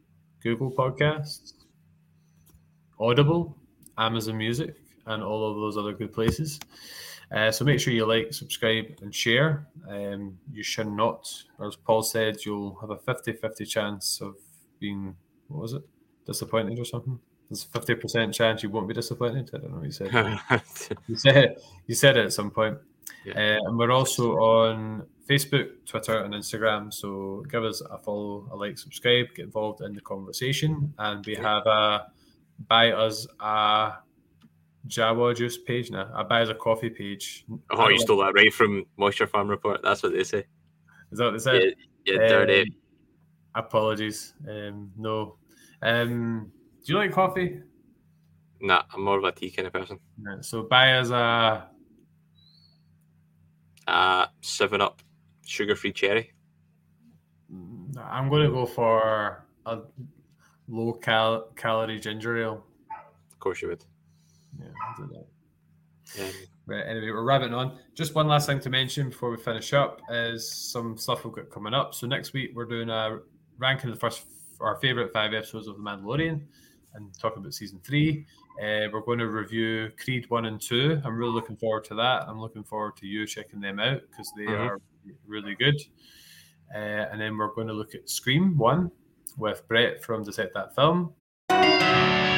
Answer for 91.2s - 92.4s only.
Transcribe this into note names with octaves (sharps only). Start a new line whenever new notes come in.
G2 F#4 F#5
D#4 F5
F#3 C5 E5
D2 D3
E4 C#5